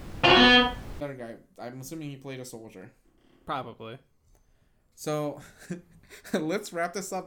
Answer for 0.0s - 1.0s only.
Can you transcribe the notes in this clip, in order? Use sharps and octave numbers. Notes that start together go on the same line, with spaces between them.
F4
F#4
B3